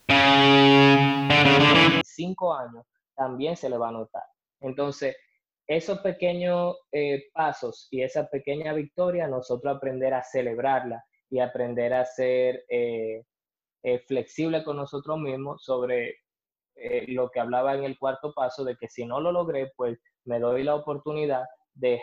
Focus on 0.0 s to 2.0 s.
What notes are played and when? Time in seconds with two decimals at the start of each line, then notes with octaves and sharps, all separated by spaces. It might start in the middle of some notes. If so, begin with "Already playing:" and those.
0.11 C#3
1.30 D3
1.45 C#3
1.60 D3
1.75 E3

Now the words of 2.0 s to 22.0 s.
cinco años, también se le va a notar. Entonces, esos pequeños eh, pasos y esa pequeña victoria, nosotros aprender a celebrarla y aprender a ser eh, eh, flexible con nosotros mismos sobre lo que hablaba en el cuarto paso, de que si no lo logré, pues me doy la oportunidad de